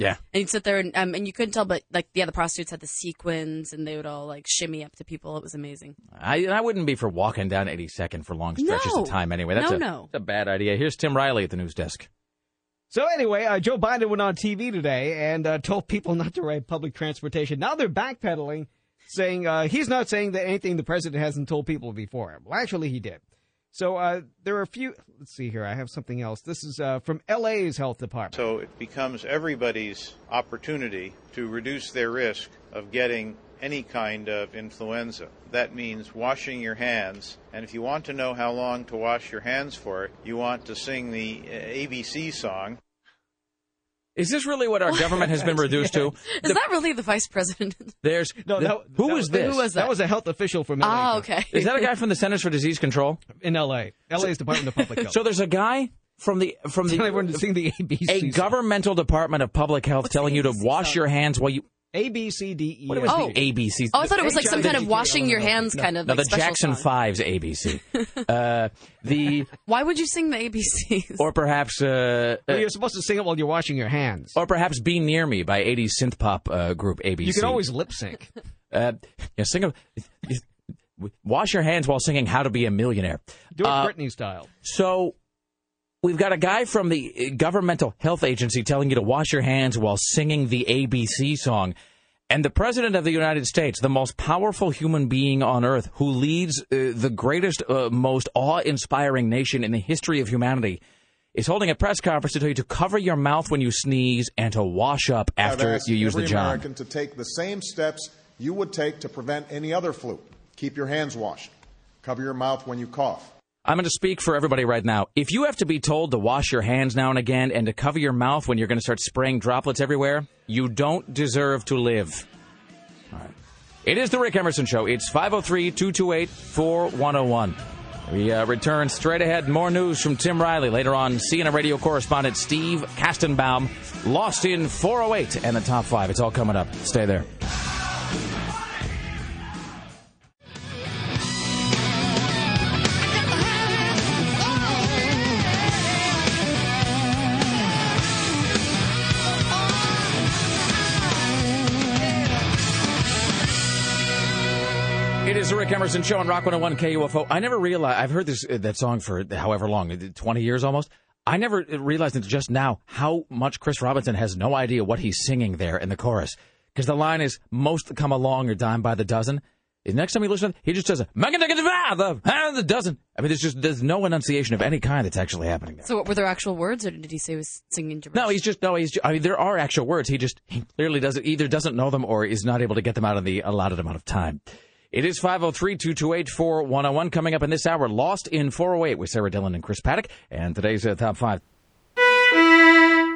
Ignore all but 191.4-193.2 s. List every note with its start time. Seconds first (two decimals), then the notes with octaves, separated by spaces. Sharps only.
191.98 B4
192.34 E4